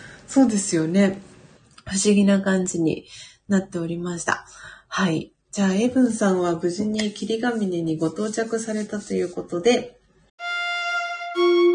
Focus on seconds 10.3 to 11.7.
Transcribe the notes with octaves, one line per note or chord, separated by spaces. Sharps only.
F5
F4 C#6